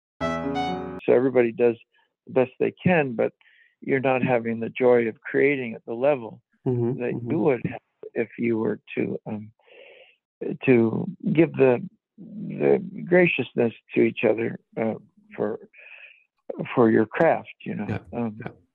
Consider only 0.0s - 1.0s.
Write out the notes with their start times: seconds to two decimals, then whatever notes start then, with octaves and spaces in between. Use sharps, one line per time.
0.21 E2 E5
0.44 C#3
0.55 F#5
0.67 F#3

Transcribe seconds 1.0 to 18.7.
So everybody does the best they can, but you're not having the joy of creating at the level Mhm. that Mhm. you would have if you were to um, to give the the graciousness to each other uh, for for your craft. You know. Yeah, Um, yeah.